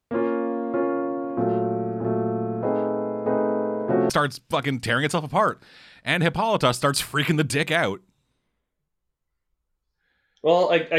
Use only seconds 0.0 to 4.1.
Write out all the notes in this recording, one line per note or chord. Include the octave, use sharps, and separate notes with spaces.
A#3 C#4 F4
A#3 C#4 F4
A#2 F#3 A3
A#2 F#3 A3
A3 C4 D#4 G#4 B4
A3 C4 D#4 G#4 B4
C3 F3 A3 C#4 F#4